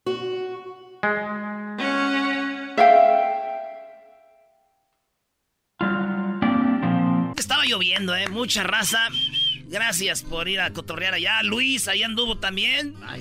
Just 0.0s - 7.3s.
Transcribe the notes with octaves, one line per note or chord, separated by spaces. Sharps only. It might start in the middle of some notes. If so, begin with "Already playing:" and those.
F#4
G#3
C#4 F#5
E5 F5 G5
F#3 G3 F4
A#3 C4 D4 G4 D5 G5
A#2 F3 C4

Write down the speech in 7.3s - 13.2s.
que estaba lloviendo, eh. Mucha raza. Gracias por ir a cotorrear allá. Luis, allá anduvo también.